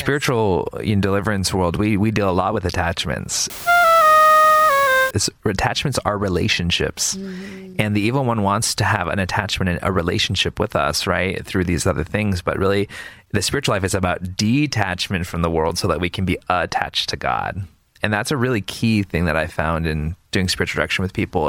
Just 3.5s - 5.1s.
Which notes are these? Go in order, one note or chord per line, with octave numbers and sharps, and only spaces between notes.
F5
E5
D#5
C#5
C5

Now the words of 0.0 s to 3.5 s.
spiritual in deliverance world, we, we deal a lot with attachments.